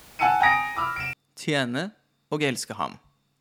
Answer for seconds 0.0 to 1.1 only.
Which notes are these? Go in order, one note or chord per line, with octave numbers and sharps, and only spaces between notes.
F#5 G#5 A5 E6 C#7 D#7
G5 G#5 A#5 D#6 A#6 D7
B5 D6 E6 F6
D7 E7